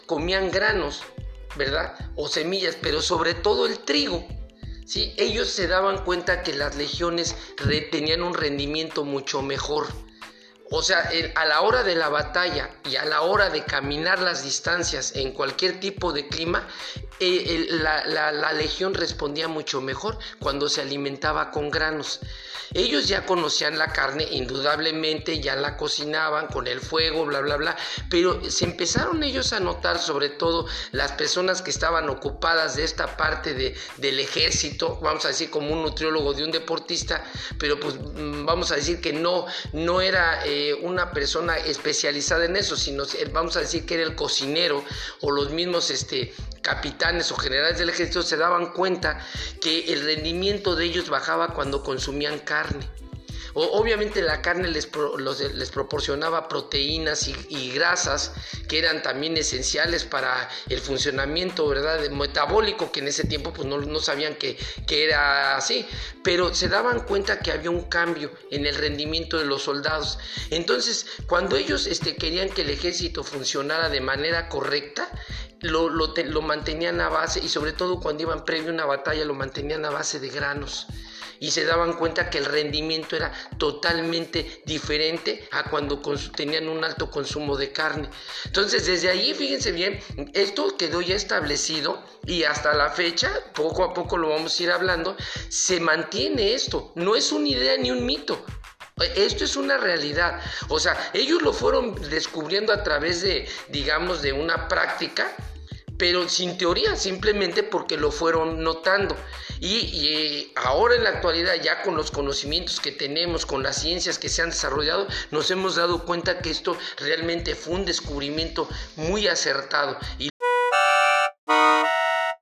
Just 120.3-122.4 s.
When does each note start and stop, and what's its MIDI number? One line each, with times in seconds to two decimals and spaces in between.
120.42 120.69 71
120.72 121.25 74
120.72 121.25 78
120.72 121.25 79
120.72 121.25 88
120.72 121.25 89
121.49 121.82 63
121.49 121.82 70
121.49 121.82 78
121.49 121.82 83
121.49 121.82 85
121.49 121.82 87
121.83 122.30 76
121.83 122.30 78
121.83 122.30 82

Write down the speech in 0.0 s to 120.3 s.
comían granos, ¿verdad? O semillas, pero sobre todo el trigo, ¿sí? Ellos se daban cuenta que las legiones tenían un rendimiento mucho mejor. O sea, a la hora de la batalla y a la hora de caminar las distancias en cualquier tipo de clima, eh, la, legión respondía mucho mejor cuando se alimentaba con granos. Ellos ya conocían la carne, indudablemente, ya la cocinaban con el fuego, bla, bla, bla, pero se empezaron ellos a notar, sobre todo las personas que estaban ocupadas de esta parte de, del ejército, vamos a decir como un nutriólogo de un deportista, pero pues mm, vamos a decir que no, no era eh, una persona especializada en eso, sino vamos a decir que era el cocinero o los mismos este, capitanes o generales del ejército se daban cuenta que el rendimiento de ellos bajaba cuando consumían carne obviamente la carne les, les proporcionaba proteínas y, grasas que eran también esenciales para el funcionamiento ¿verdad? metabólico, que en ese tiempo pues no, no sabían que, que, era así, pero se daban cuenta que había un cambio en el rendimiento de los soldados. Entonces, cuando ellos este, querían que el ejército funcionara de manera correcta, lo, lo, lo, mantenían a base y sobre todo cuando iban previo a una batalla lo mantenían a base de granos y se daban cuenta que el rendimiento era totalmente diferente a cuando tenían un alto consumo de carne. Entonces, desde ahí, fíjense bien, esto quedó ya establecido y hasta la fecha, poco a poco lo vamos a ir hablando, se mantiene esto, no es una idea ni un mito, esto es una realidad. O sea, ellos lo fueron descubriendo a través de, digamos, de una práctica, pero sin teoría, simplemente porque lo fueron notando. Y, ahora en la actualidad, ya con los conocimientos que tenemos, con las ciencias que se han desarrollado, nos hemos dado cuenta que esto realmente fue un descubrimiento muy acertado y